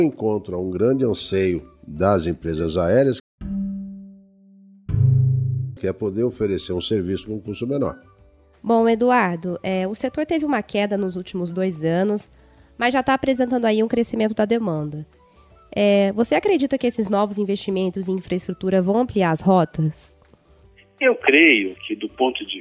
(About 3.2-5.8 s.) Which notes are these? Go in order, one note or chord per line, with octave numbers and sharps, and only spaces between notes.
G3
G#2 C3